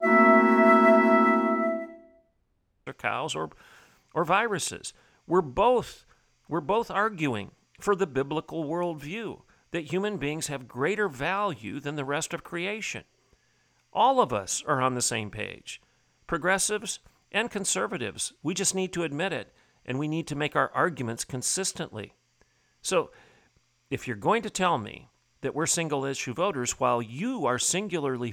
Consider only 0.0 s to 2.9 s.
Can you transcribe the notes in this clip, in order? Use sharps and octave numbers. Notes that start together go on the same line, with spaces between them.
A3 A#3 C4 E4 F#4 E5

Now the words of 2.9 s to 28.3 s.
or cows, or, or viruses. We're both, we're both arguing for the biblical worldview that human beings have greater value than the rest of creation. All of us are on the same page. Progressives and conservatives, we just need to admit it, and we need to make our arguments consistently. So, if you're going to tell me that we're single issue voters while you are singularly